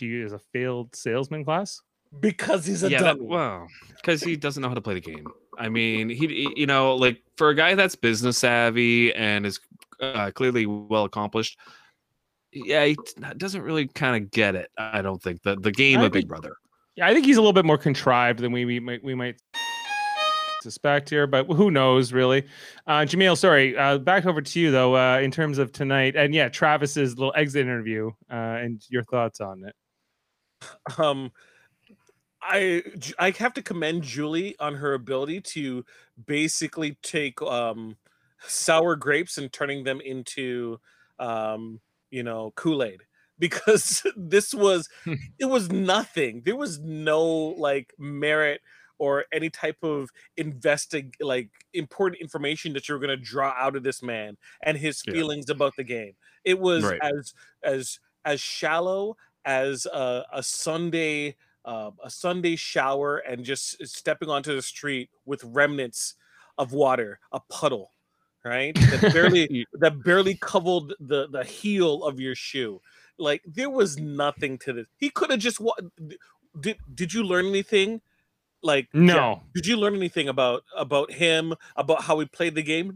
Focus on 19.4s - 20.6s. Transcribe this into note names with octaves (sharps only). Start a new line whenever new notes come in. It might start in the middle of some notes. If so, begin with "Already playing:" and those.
A#5
G#5
D#5